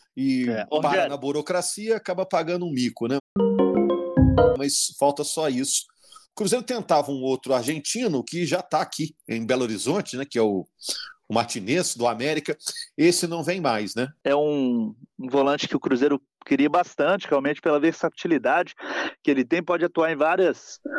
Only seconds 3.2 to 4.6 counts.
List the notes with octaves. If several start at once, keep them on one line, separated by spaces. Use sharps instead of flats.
G3 A#4
C#4 F#4 A#4 C5
G#3 F4
C5
B1 E2 G2 C3 D#3 C4
D4 A#4 B4 D#5 F5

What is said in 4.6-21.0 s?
Mas falta só isso. O Cruzeiro tentava um outro argentino que já está aqui em Belo Horizonte, né? Que é o, o Martinez do América. Esse não vem mais, né? É um, um volante que o Cruzeiro queria bastante, realmente pela versatilidade que ele tem, pode atuar em várias